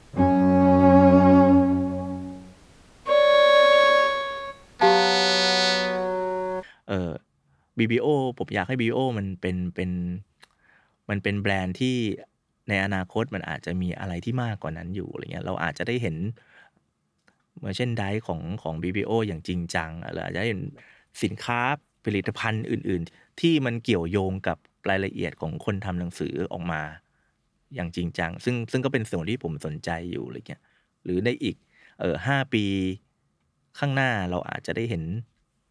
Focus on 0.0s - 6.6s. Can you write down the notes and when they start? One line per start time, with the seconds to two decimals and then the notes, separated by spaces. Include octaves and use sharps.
0.15 F#2 C#4
3.08 C#5 D5
4.81 F#3 B3 G4 F5 A5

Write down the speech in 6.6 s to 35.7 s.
เออ BBO ผมอยากให้ BBO มันเป็นเป็น มันเป็นแบรนด์ที่ในอนาคตมันอาจจะมีอะไรที่มากกว่านั้นอยู่อะไรเงี้ยเราอาจจะได้เห็น เมอร์เช่นไดของของ BBO อย่างจริงจังเราอาจจะเห็น สินค้าผลิตภัณฑ์อื่น ๆ ที่มันเกี่ยวโยงกับรายละเอียดของคนทำหนังสือออกมาอย่างจริงจัง ซึ่งซึ่งก็เป็นส่วนที่ผมสนใจอยู่อะไรเงี้ยหรือในอีกเออห้าปีข้างหน้าเราอาจจะได้เห็น